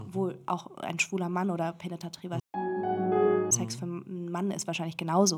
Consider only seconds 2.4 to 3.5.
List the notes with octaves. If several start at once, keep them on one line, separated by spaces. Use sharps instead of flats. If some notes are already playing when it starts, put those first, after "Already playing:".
F#3 G#5
G#2
F#5
F#3
G#4
G#2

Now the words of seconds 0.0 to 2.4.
Obwohl auch ein schwuler Mann oder penetrativer mhm.